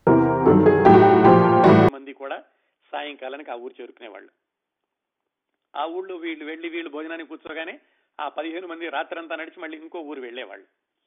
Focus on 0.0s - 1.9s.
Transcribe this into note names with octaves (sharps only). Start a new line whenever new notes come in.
E2 C3 E3 A#4
G2 D#3 F#3 A4
G#4
A2 F#3 G4
F#4
G4
A#2 F3 G4
A2 E3 G3 F#4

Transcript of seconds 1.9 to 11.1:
మంది కూడా సాయంకాలానికి ఆ ఊరు చేరుకునేవాళ్ళు. ఆ ఊళ్ళో వీళ్ళు వెళ్ళి వీళ్ళు భోజనానికి కూర్చోగానే ఆ పదిహేను మంది రాత్రంతా నడిచి మళ్ళీ ఇంకో ఊరు వెళ్ళేవాళ్ళు